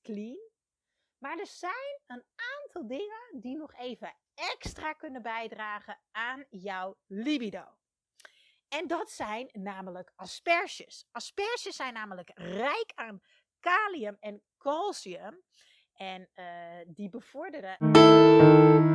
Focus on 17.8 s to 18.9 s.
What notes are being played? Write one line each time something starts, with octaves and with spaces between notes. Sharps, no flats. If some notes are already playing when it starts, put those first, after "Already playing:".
Already playing: D#3 A3
E4 A4
D#3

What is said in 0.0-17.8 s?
clean. Maar er zijn een aantal dingen die nog even extra kunnen bijdragen aan jouw libido. En dat zijn namelijk asperges. Asperges zijn namelijk rijk aan kalium en calcium. En uh, die bevorderen